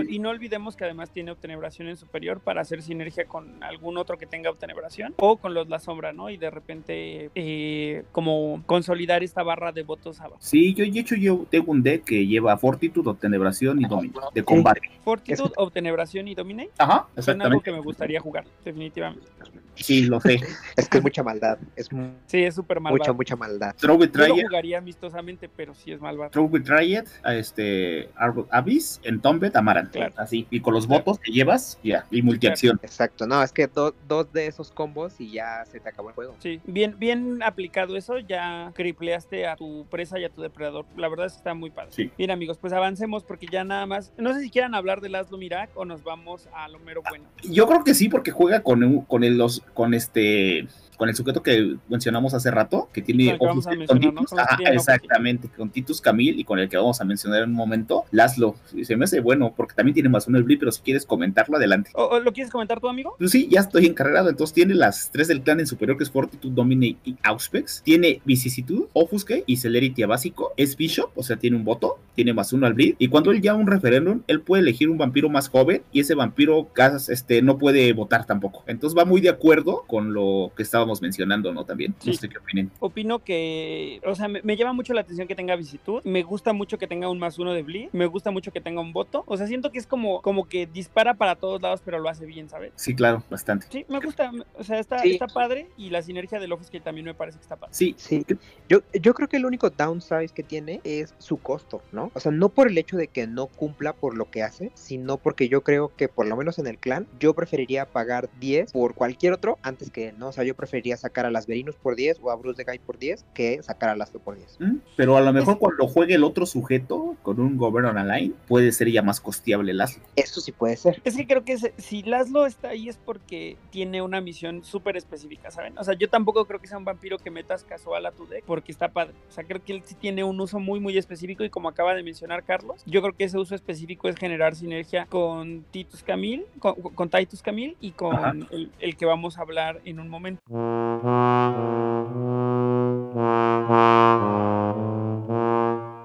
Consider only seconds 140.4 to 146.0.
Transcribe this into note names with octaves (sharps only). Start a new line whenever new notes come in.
A#2
B2
A#2
B2
A#2
A#2
G#2
A2
A#2